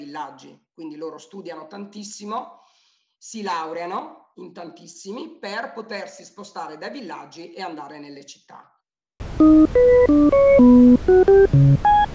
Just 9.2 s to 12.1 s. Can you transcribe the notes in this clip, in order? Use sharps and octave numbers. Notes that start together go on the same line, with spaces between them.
D#4
B4
D4
C#5
B3
F#4
G4
C#3
G#5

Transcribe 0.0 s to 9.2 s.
villaggi. Quindi loro studiano tantissimo si laureano in tantissimi per potersi spostare dai villaggi e andare nelle città.